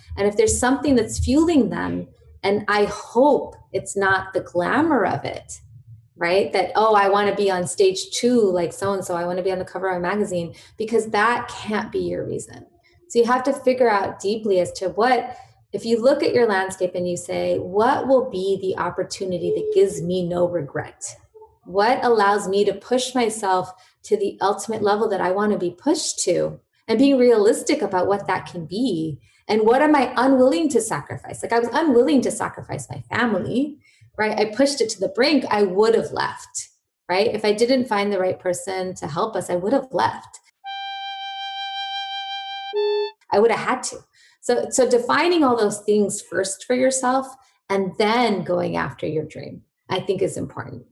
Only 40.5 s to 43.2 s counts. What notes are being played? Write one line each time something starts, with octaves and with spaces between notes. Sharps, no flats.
G5
G#4 A5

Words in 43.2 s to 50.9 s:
I would have had to. So, so defining all those things first for yourself and then going after your dream, I think is important.